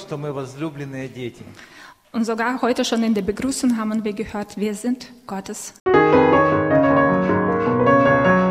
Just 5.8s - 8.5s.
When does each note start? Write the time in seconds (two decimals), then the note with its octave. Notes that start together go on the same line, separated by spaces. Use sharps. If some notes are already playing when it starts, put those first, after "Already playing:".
5.86 F#4
5.94 D#3 G#4
6.13 F2 B4
6.32 D#3 C#5
6.52 G#2
6.70 C#3 D#5
6.83 C#5
6.90 D#2
6.96 C#5
7.09 F#3
7.29 G#2
7.48 A#3
7.66 B2
7.80 B4
7.86 C#3 C#5
8.05 C#2 C#5
8.24 F#3 C#5